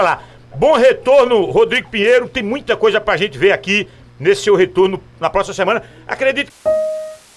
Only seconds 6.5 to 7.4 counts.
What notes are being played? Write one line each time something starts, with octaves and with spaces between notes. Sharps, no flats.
D#5